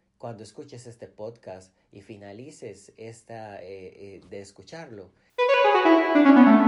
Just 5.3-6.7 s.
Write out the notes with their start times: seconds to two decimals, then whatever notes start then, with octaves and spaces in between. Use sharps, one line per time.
5.38 B4
5.49 C#5
5.54 B4
5.64 G#4
5.74 F#4
5.85 E4
6.15 D4
6.25 C#4
6.36 B3
6.46 A3